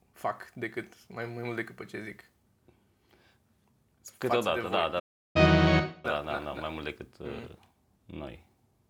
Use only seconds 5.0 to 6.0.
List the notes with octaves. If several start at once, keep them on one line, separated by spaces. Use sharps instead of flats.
E2 D#3 F#3 D#5
C#5